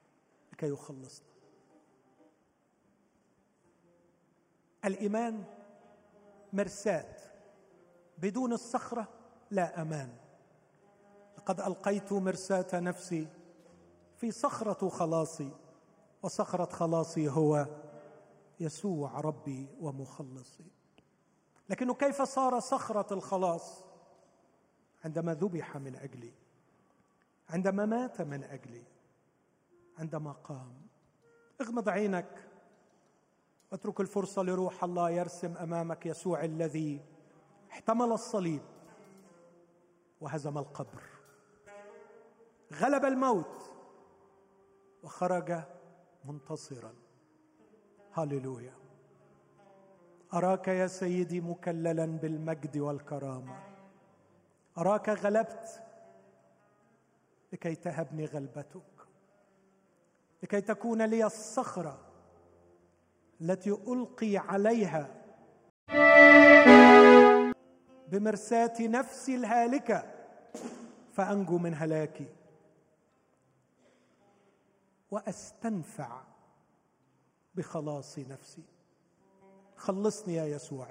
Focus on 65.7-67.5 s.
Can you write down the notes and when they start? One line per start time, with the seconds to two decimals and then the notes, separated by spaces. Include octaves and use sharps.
65.91 D4 D5 E5
66.65 B3 G#4